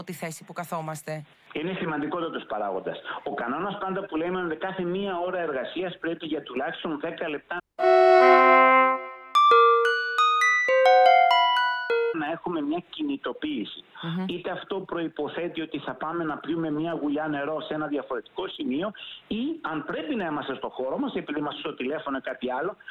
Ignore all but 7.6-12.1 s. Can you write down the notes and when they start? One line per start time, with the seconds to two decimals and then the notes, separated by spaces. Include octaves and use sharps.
7.80 F#4 E5
8.21 C4
9.35 D6
9.51 A#4
9.85 F#6
10.18 D#6
10.41 B6
10.68 C5
10.86 F#5
11.06 F5
11.31 B5
11.57 F#6
11.90 A#4